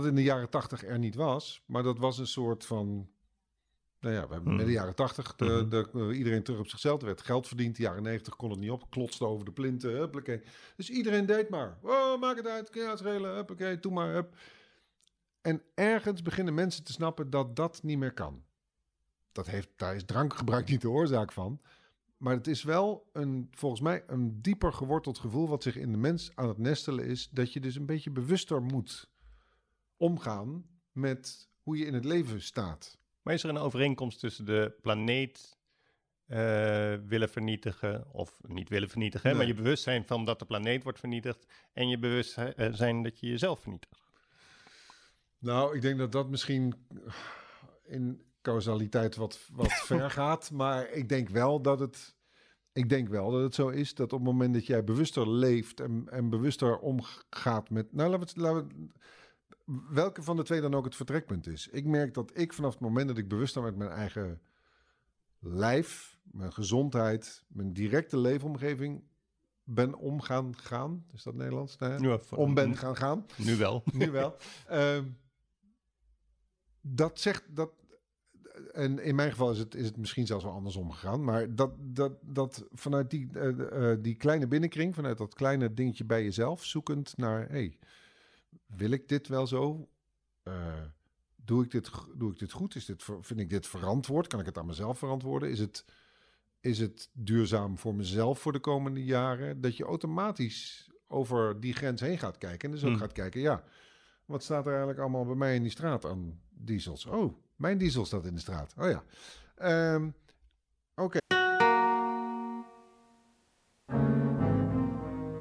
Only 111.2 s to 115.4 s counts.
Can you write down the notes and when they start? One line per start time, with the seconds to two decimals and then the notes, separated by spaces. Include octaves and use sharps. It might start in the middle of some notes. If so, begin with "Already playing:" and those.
111.31 F#4
111.60 A#3
113.91 D#2 C#3 A3 A#3
114.38 G#1 G#2 E3 C4
114.68 B1 A#3 C4
115.01 D#3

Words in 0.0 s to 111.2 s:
in de jaren tachtig er niet was, maar dat was een soort van... Nou ja, we hebben mm. in de jaren tachtig de, de, de, iedereen terug op zichzelf. Er werd geld verdiend. De jaren negentig kon het niet op. Klotste over de plinten. Huppakee. Dus iedereen deed maar. Oh, maak het uit. Kun je schelen. Huppakee, doe maar. Hup. En ergens beginnen mensen te snappen dat dat niet meer kan dat heeft, daar is drankgebruik niet de oorzaak van. Maar het is wel een, volgens mij een dieper geworteld gevoel wat zich in de mens aan het nestelen is. Dat je dus een beetje bewuster moet omgaan met hoe je in het leven staat. Maar is er een overeenkomst tussen de planeet uh, willen vernietigen, of niet willen vernietigen, nee. maar je bewustzijn van dat de planeet wordt vernietigd en je bewustzijn dat je jezelf vernietigt? Nou, ik denk dat dat misschien in, causaliteit wat, wat ver gaat. Maar ik denk wel dat het. Ik denk wel dat het zo is dat op het moment dat jij bewuster leeft en, en bewuster omgaat met. Nou, laten we, laten we, welke van de twee dan ook het vertrekpunt is. Ik merk dat ik vanaf het moment dat ik bewuster met mijn eigen lijf, mijn gezondheid, mijn directe leefomgeving ben omgaan gaan. Is dat Nederlands? Ja, om ben gaan gaan. Nu wel. nu wel. Uh, dat zegt dat en in mijn geval is het, is het misschien zelfs wel andersom gegaan. Maar dat, dat, dat vanuit die, uh, die kleine binnenkring, vanuit dat kleine dingetje bij jezelf, zoekend naar: hey, wil ik dit wel zo? Uh, doe, ik dit, doe ik dit goed? Is dit, vind ik dit verantwoord? Kan ik het aan mezelf verantwoorden? Is het, is het duurzaam voor mezelf voor de komende jaren? Dat je automatisch over die grens heen gaat kijken. En dus ook hmm. gaat kijken: ja, wat staat er eigenlijk allemaal bij mij in die straat aan diesels? Oh mijn diesel staat in de straat. Oh ja. Um, Oké,